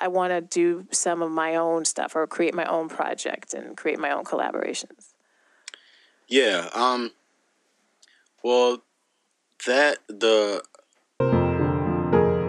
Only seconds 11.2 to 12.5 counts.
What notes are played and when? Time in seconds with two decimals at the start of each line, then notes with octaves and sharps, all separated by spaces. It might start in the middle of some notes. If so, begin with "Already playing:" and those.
Already playing: C3 A#4 C5
11.32 F2
11.59 D3
11.86 F3
12.13 F2 G#4 A#4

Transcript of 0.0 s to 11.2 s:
I want to do some of my own stuff or create my own project and create my own collaborations. Yeah. Um. Well, that the